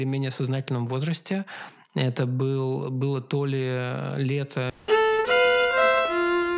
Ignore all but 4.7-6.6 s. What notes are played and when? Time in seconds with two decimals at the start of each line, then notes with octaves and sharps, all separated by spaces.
4.89 A4
5.28 B4 F5
5.73 C5 E5
6.08 F4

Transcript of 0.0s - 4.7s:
менее сознательном возрасте. Это был, было то ли лето